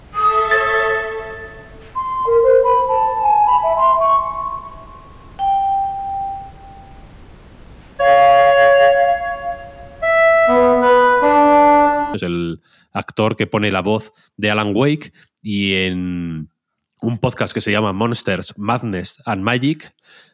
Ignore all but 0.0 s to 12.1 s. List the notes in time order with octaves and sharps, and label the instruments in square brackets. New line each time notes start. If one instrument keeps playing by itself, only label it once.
[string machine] A4 E5 [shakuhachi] D#6
[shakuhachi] C#5 [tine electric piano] A6
[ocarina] C6
A#4
C5
B5
A5
G#5
B5
E5
C6
C#6
[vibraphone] G5
[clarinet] C#5 [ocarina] F5
[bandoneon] E5
B3
B4
D4